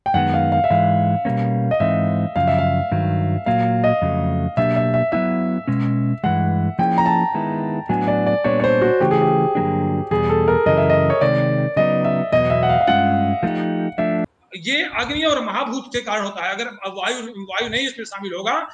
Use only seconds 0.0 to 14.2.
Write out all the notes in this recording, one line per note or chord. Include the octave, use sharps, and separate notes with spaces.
G5
F#2 D#3 G#3 B3 F#5
F5
F5
E5
G#2 E3 G#3 F5
B2 G3 A#3 C#4
D#5
G#2 E3 G#3 C4 D#4 E5
F#2 C#3 F3 F5
E5
F5
G2 D#3 F#3
A#2 F#3 A#3 F5
D#5
F2 C#3 F#3 A3
B2 F#3 A#3 D4 G4 E5
E5
E5
F#3 B3 E4 E5
B2 G#3 C#4
G2 E3 G#3 F#5
F3 A#3 C#4 E4 G#4 G5
A#5
A5
D#3 G#3 B3 E4
A2 F#3 B3 D4 F#4 G#5
D5
D5
A#2 G3 B3 D4 C#5
C#5
C5
F#4
C#3 E3 A3 G4
G#4
G4
G2 D3 F#3 A#3 D4
E2 B2 G3 G#4
A4
A#4
F#2 C#3 E3 D#5
E5
D#5
C#5
C3 D#3 G#3 D5
C#3 F#3 B3 D#4 D#5
E5
E2 B2 F#3 B3 D#5
E5
F#5
F5
F5
G2 D#3 G#3 C#4 F4 F#5
F3 A3 C4 D#4 G4
F3 A3 D4 E5